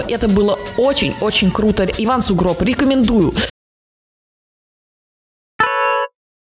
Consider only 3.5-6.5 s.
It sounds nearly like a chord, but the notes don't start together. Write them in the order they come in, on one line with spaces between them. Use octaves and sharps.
A4 B4 C#5